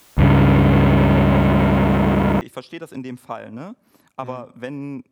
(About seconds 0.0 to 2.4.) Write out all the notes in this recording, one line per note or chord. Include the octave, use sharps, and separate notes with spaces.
C#2 G2 C#3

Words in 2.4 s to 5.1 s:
ich verstehe das in dem Fall, ne? Aber mhm. wenn,